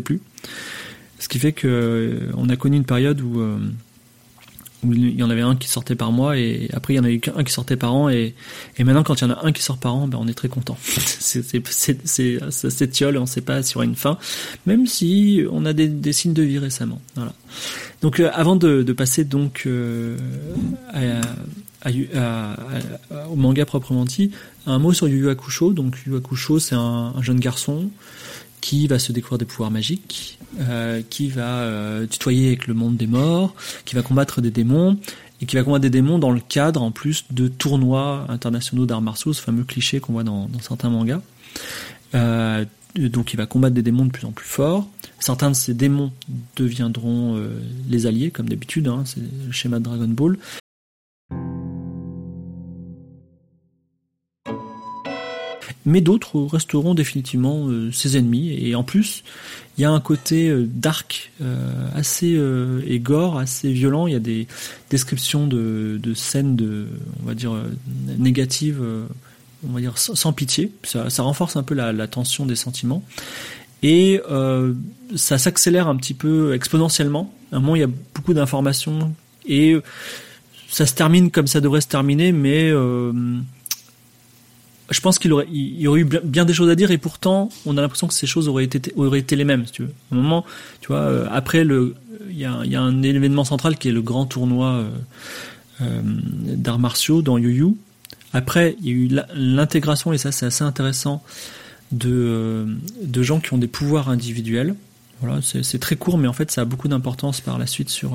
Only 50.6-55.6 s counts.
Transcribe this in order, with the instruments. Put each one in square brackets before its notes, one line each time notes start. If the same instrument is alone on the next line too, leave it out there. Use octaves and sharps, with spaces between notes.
[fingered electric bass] F2 [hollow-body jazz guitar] C3 E3
[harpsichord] A2 C#4 C#5 [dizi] B5
[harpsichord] C#4 [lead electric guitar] B4 C5 [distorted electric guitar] E5 [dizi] F#5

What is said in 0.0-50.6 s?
plus. Qui fait que euh, on a connu une période où, euh, où il y en avait un qui sortait par mois et après il y en a eu qu'un qui sortait par an et, maintenant quand il y en a un qui sort par an, ben on est très content. ça s'étiole, on ne sait pas s'il y aura une fin, même si on a des, signes de vie récemment. Donc euh, avant de, passer donc au manga proprement dit, un mot sur Yu Yu Hakusho. Donc Yu Yu c'est un, jeune garçon qui va se découvrir des pouvoirs magiques, euh, qui va euh, tutoyer avec le monde des morts, qui va combattre des démons et qui va combattre des démons dans le cadre en plus de tournois internationaux d'arts martiaux, ce fameux cliché qu'on voit dans, dans, certains mangas. Euh, donc il va combattre des démons de plus en plus forts. Certains de ces démons deviendront euh, les alliés, comme d'habitude, hein, c'est le schéma de Dragon Ball.